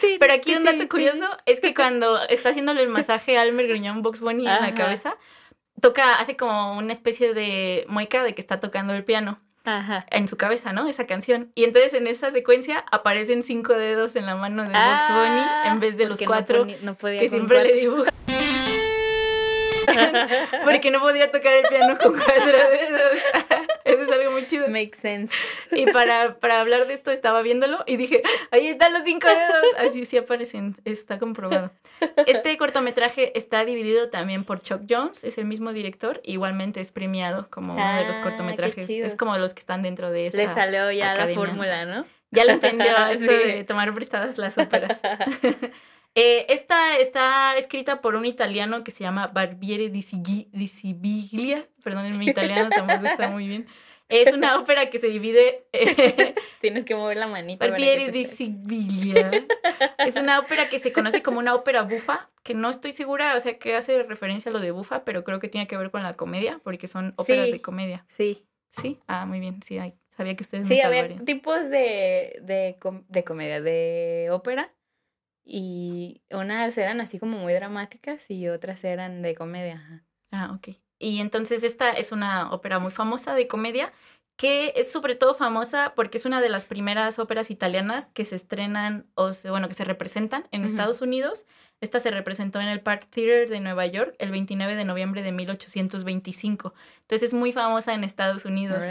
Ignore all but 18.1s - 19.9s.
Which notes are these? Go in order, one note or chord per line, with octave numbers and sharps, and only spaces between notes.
C4
D4
C4
A4
A4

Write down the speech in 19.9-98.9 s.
dibujan. Porque no podía tocar el piano con cuatro dedos. Eso es algo muy chido. Makes sense. Y para, para hablar de esto estaba viéndolo y dije, ahí están los cinco dedos. Así sí aparecen, está comprobado. Este cortometraje está dividido también por Chuck Jones, es el mismo director, igualmente es premiado como uno de los Ah, cortometrajes. Es como los que están dentro de esta Le salió ya la fórmula, ¿no? Ya lo entendió, eso Sí. de tomar prestadas las óperas. Eh, esta está escrita por un italiano que se llama Barbiere di, Sighi- di Siviglia. Perdón, mi italiano tampoco está muy bien. Es una ópera que se divide. eh, Tienes que mover la manita. te di salga. Siviglia. Es una ópera que se conoce como una ópera bufa, que no estoy segura, o sea, que hace referencia a lo de bufa, pero creo que tiene que ver con la comedia, porque son óperas Sí. de comedia. Sí. ¿Sí? Ah, muy bien, sí, ay, sabía que ustedes Sí, me había salvarían. tipos de, de, com- de comedia, de ópera. Y unas eran así como muy dramáticas y otras eran de comedia. ajá. Ah, ok. Y entonces esta es una ópera muy famosa de comedia que es sobre todo famosa porque es una de las primeras óperas italianas que se estrenan o se- bueno, que se representan en Ujú. Estados Unidos. Esta se representó en el Park Theater de Nueva York el 29 de noviembre de 1825. Entonces es muy famosa en Estados Unidos.